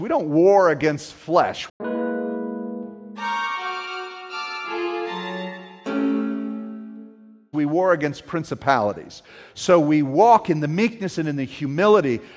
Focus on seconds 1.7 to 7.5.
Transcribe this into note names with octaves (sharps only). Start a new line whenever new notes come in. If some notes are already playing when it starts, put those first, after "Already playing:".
G#3 A#3 E4 B4
A#5 C#6 D6 F6 G6
F#4 D6 F6
A5 D6 E6 F6
F4 G#4 A4
F#3 A5 A#5
A3 C#4 G4 A4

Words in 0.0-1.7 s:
We don't war against flesh.